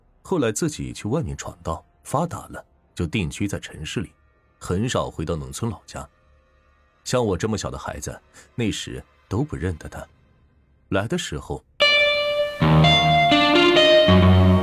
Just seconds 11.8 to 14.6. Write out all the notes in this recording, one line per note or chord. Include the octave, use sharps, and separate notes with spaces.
D5
D#2
F5
D4
F4
D#5
F#2
F#2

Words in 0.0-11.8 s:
后来自己去外面闯荡发达了，就定居在城市里，很少回到农村老家。像我这么小的孩子，那时都不认得他。来的时候，